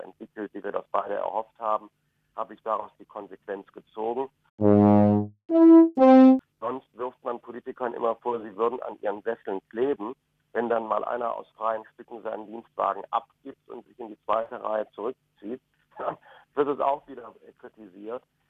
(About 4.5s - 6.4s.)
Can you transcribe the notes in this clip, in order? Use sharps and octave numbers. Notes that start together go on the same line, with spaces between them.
G#2
E4
C4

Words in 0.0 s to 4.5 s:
entwickelt, wie wir das beide erhofft haben, habe ich daraus die Konsequenz gezogen.